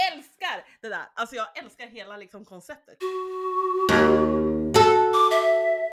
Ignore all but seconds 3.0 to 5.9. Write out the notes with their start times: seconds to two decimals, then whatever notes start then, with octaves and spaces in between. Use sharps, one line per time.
3.01 F#4
3.89 D#2
4.74 F#4 A4
5.13 D6
5.31 E5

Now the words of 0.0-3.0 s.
älskar det där! Alltså jag älskar hela liksom konceptet.